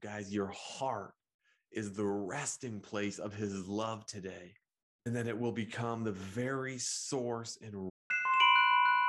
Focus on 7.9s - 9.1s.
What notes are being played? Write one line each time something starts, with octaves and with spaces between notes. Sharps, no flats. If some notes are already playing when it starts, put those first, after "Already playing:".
F#6 C7 E7
C6
E7
B5 D7 F#7
F#6
B5
F#6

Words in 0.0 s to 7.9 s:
Guys, your heart is the resting place of his love today. And that it will become the very source and